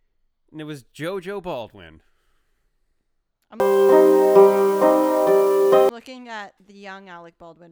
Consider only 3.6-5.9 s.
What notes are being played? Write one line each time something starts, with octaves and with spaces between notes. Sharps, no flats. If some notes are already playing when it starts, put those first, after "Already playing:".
Already playing: G3 C5
C4 D#4
G3
C4 D#4
G3 D5
C4 D#5